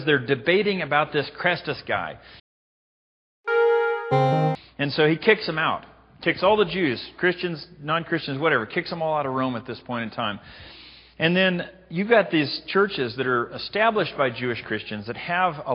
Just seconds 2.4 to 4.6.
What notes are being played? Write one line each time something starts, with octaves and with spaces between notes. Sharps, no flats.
G#4 A#4
C#3 C4
D#3